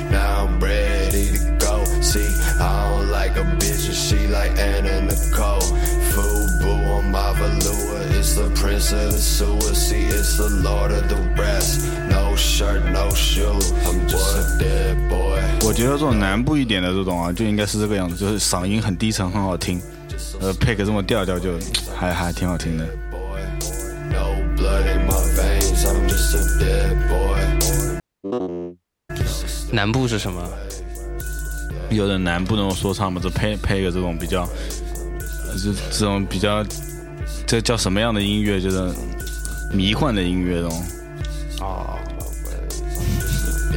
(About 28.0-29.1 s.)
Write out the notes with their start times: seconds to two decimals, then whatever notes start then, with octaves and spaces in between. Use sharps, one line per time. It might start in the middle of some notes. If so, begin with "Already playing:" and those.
28.24 G2
28.32 B2
28.40 F#2
28.48 F2